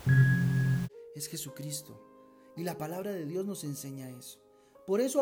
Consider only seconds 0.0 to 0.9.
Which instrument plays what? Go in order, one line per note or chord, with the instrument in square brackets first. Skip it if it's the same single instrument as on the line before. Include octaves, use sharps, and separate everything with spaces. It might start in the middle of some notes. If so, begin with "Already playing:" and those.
[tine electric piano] C3 F3 G#6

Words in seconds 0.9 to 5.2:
Es Jesucristo. Y la palabra de Dios nos enseña eso. Por eso